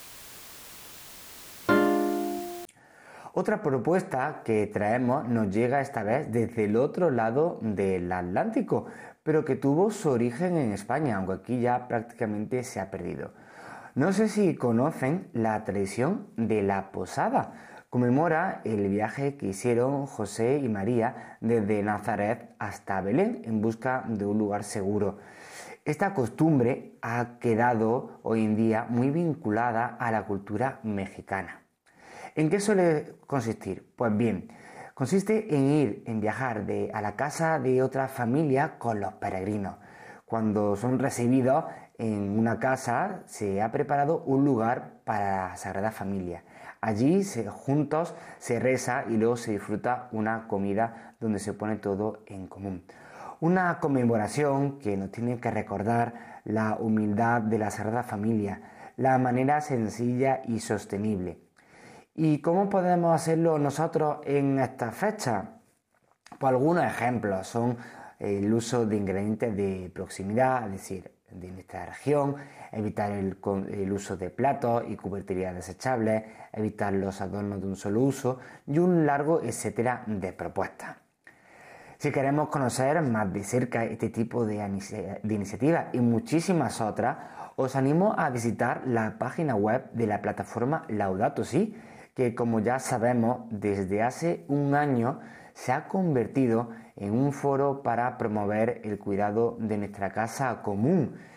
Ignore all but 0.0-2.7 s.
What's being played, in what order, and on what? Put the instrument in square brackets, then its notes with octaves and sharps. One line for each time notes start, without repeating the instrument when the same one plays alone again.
[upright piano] G#3 D4 [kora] F4